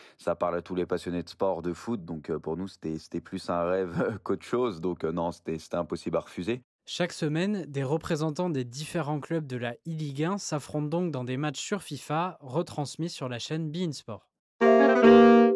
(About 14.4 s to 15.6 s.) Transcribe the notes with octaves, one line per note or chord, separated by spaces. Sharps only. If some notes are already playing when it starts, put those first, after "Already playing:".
A#3 G4 C5 E5
C#4
C4
B3
A#3 D#4 G4 B4